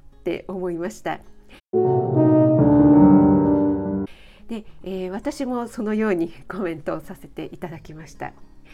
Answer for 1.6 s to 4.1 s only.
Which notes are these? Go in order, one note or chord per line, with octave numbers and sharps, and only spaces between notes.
A2 A3 F#4
C3
A#2
C3
C3 D#4
D2 D3 D4
D#2 D#3
F#3
G2 G3
G2 G3
D4
G3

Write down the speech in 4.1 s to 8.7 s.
で、えー、私もそのようにコメントをさせていただきました。